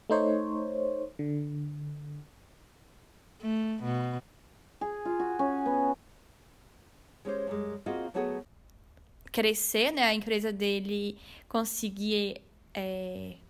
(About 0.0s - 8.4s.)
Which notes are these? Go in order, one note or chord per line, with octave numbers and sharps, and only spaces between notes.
A3 D#4 C5 C#5
D3
A3
B2
G#4
F4
F#4
C#4
B3
G#3 C#4 G4 C5
F#2 G3 G#3
A#3 C4 F4 F#4 G#4 D#5
F#3 A3 B3 F#4 G#4 B4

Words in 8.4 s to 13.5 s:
crescer, né? A empresa dele conseguir é,